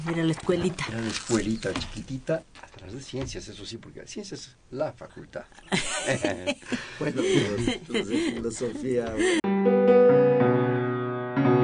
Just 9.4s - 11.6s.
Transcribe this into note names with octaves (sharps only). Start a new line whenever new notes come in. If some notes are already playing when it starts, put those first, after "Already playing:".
G3
B3
B3
C#3
B2
C#3
B2